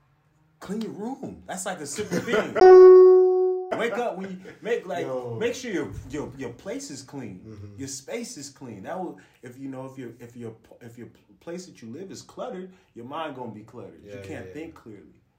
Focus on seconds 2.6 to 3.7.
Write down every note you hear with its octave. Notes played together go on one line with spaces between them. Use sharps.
F#4